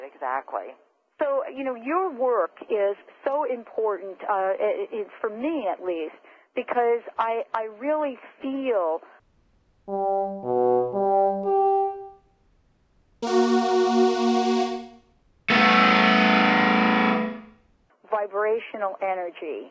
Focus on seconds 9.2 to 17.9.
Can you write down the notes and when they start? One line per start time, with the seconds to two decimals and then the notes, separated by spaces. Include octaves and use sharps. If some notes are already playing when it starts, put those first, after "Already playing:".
9.89 G3
10.43 B2
10.93 G3
11.45 G4
13.22 A#3 F#4
15.50 A3 B3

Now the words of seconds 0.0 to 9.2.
Exactly. So, you know, your work is so important, uh, it, it, for me at least, because I, I really feel